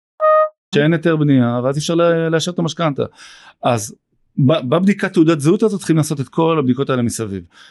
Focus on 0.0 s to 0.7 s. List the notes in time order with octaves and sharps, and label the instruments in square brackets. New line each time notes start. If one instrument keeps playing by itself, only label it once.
[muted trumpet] D#5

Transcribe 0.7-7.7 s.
שאין היתר בנייה ואז אי אפשר לאשר את המשכנתה אז בבדיקת תעודת זהות הזאת צריכים לעשות את כל הבדיקות האלה מסביב.